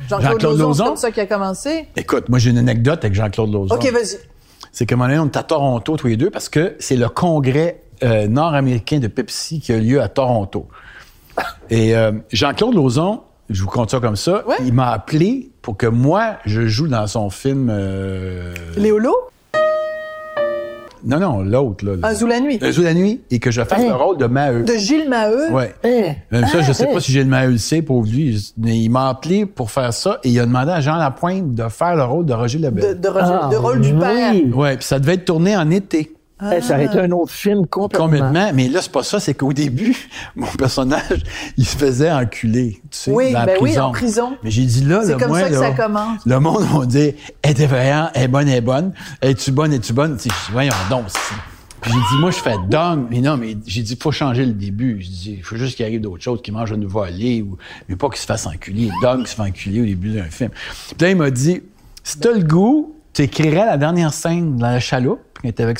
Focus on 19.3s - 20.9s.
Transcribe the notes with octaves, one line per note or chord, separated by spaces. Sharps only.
D#5
D5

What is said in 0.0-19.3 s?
Jean-Claude Lozon, c'est comme ça qu'il a commencé. Écoute, moi, j'ai une anecdote avec Jean-Claude Lozon. OK, vas-y. C'est que, donné, on est à Toronto tous les deux parce que c'est le congrès euh, nord-américain de Pepsi qui a lieu à Toronto. Et euh, Jean-Claude Lozon, je vous compte ça comme ça, Ouais. il m'a appelé pour que moi, je joue dans son film... euh, Léolo?